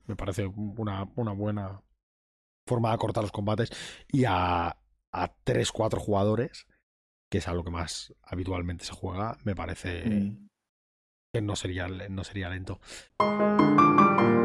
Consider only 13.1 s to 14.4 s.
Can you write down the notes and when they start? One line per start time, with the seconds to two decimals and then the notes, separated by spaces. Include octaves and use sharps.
13.20 G#3 C6
13.39 G#3
13.59 D3 C6
13.78 F3 D6
13.98 G3 D6
14.18 A#2 C6